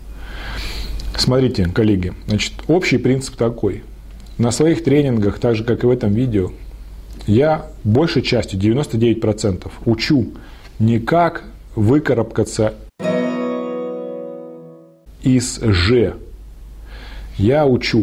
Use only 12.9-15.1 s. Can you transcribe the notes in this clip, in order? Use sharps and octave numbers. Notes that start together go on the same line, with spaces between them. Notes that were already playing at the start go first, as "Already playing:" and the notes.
E3 F#3 B3 C#5 D#5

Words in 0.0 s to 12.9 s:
Смотрите, коллеги, значит, общий принцип такой. На своих тренингах, так же, как и в этом видео, я большей частью, 99%, учу не как выкарабкаться